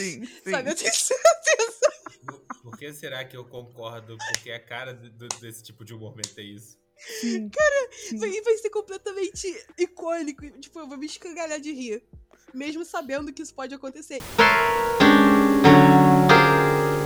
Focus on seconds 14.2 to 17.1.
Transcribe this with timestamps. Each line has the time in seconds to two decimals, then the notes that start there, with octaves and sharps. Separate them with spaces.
14.38 A#4 B4 C#5 E5 A5 C6
15.00 G#3 C#4 D4 G4
15.64 D3 F#3 C#4
16.29 F4 G4 G#4 A#4 C5